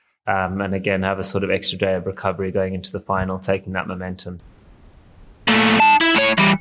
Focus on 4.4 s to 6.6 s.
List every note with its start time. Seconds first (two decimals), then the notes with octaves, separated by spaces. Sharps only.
5.48 A#2 A3
5.80 D#4 A5
6.01 E4
6.15 A2 C#5
6.38 E3 G3